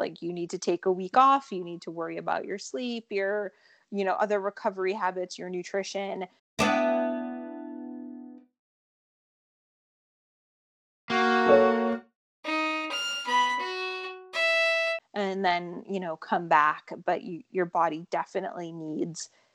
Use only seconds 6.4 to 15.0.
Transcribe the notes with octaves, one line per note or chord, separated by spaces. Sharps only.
B3 D4 E4
A#3 F#4
A4 C#5
D#4
F6
B3 B5
F#4
E5